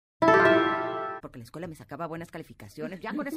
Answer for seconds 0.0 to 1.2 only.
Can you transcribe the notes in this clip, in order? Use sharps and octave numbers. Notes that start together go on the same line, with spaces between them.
E4
A4
G4
F4
E5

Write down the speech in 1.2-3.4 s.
porque la escuela me sacaba buenas calificaciones, ya con eso